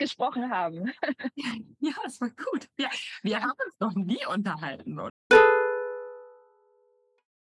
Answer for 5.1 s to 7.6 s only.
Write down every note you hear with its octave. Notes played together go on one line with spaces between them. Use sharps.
G#4 A4 B4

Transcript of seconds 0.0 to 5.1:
gesprochen haben. Ja, es war gut. Ja, wir haben uns noch nie unterhalten, oder?